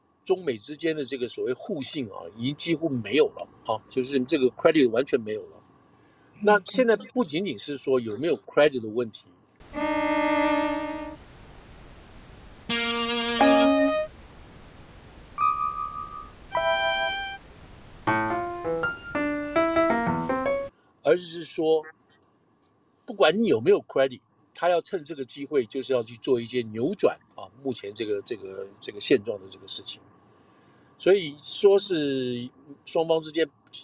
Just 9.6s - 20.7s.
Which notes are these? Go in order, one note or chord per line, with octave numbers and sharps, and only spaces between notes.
D4 D#4
A#3
C#4 D#5 G#5
D6 D#6
E5 G5 B5
A2
F4
E3
F6
D4
E4
E4
A#3
E2
C4
C#5